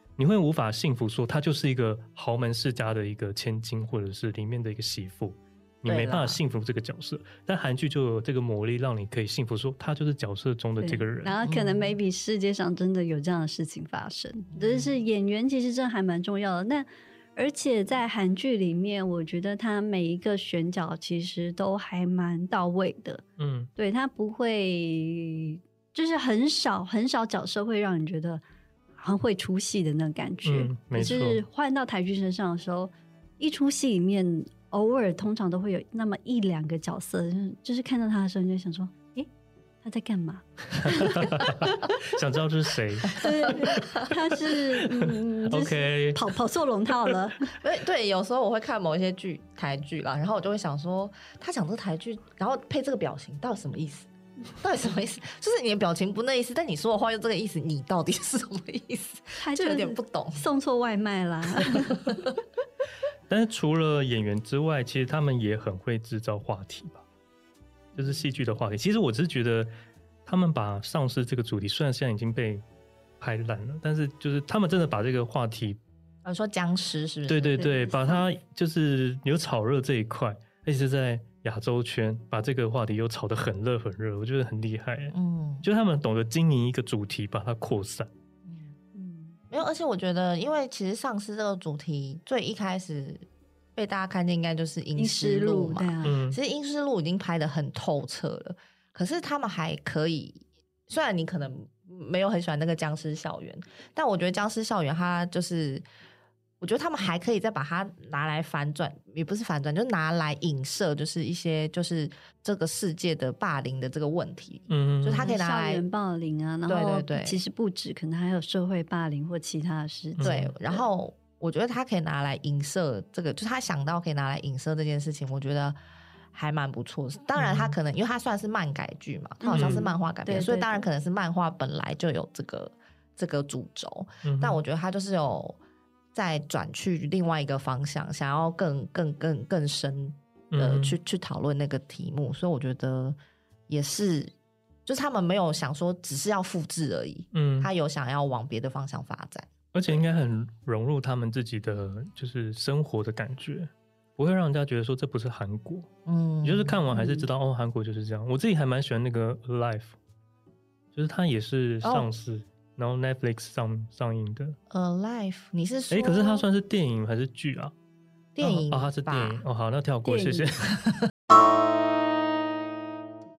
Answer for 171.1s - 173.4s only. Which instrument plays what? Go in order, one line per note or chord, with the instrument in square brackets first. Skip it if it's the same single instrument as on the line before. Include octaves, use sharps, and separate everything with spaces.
[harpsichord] A2 E5 [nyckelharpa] D#4 [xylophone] C6 C#6 E6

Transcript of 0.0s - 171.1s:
你会无法信服说他就是一个豪门世家的一个千金，或者是里面的一个媳妇，你没办法信服这个角色。但韩剧就有这个魔力，让你可以信服说他就是角色中的这个人。然后可能 maybe 世界上真的有这样的事情发生，就、嗯、是演员其实真的还蛮重要的。那而且在韩剧里面，我觉得他每一个选角其实都还蛮到位的。嗯，对，他不会，就是很少很少角色会让你觉得很会出戏的那种感觉。嗯，没错。是换到台剧身上的时候，一出戏里面偶尔通常都会有那么一两个角色，就是就是看到他的时候你就想说。他在干嘛？想知道这是谁？对，他是嗯，OK，跑跑错龙套了。对 对，有时候我会看某一些剧，台剧啦，然后我就会想说，他讲这个台剧，然后配这个表情，到底什么意思？到底什么意思？就是你的表情不那意思，但你说的话又这个意思，你到底是什么意思？他就有点不懂，送错外卖啦。但是除了演员之外，其实他们也很会制造话题吧。就是戏剧的话题，其实我只是觉得他们把丧尸这个主题，虽然现在已经被拍烂了，但是就是他们真的把这个话题，啊，说僵尸是不是？对对对，把它就是有炒热这一块，而且是在亚洲圈把这个话题又炒得很热很热，我觉得很厉害。嗯，就他们懂得经营一个主题，把它扩散。嗯嗯，没有，而且我觉得，因为其实丧尸这个主题最一开始。被大家看见应该就是《阴尸路》嘛，嗯，其实《阴尸路》已经拍的很透彻了，可是他们还可以。虽然你可能没有很喜欢那个僵尸校园，但我觉得僵尸校园它就是我觉得他们还可以再把它拿来反转，也不是反转，就拿来影射，就是一些就是这个世界的霸凌的这个问题。嗯，就他可以拿来校园暴凌啊，然后对对对，其实不止，可能还有社会霸凌或其他的事情。对，然后我觉得他可以拿来影射这个，就是他想到可以拿来影射这件事情，我觉得还蛮不错。当然，他可能因为他算是漫改剧嘛，他好像是漫画改编，嗯，所以当然可能是漫画本来就有这个这个主轴，嗯，但我觉得他就是有。再转去另外一个方向，想要更更更更深的去、嗯、去讨论那个题目，所以我觉得也是，就是他们没有想说只是要复制而已，嗯，他有想要往别的方向发展，而且应该很融入他们自己的就是生活的感觉，不会让人家觉得说这不是韩国，嗯，你就是看完还是知道、嗯、哦，韩国就是这样。我自己还蛮喜欢那个 Life，就是它也是上市。哦 然后 Netflix 上上映的《Alive》，你是说？哎，可是它算是电影还是剧啊？电影哦，它是电影哦。好，那跳过，谢谢。